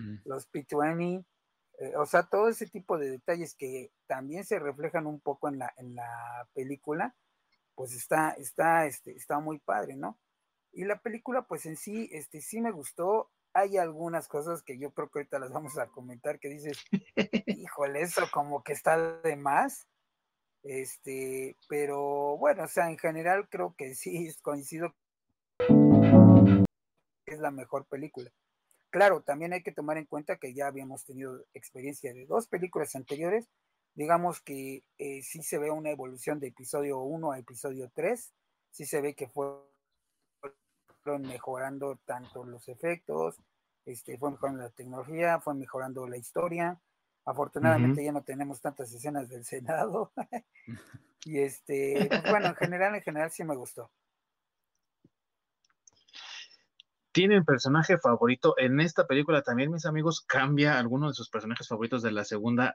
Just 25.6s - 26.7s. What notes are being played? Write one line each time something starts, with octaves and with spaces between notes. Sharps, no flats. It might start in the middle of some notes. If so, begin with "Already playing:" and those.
Already playing: B4
D3 A3
A1
A2 F#3 C#4
G2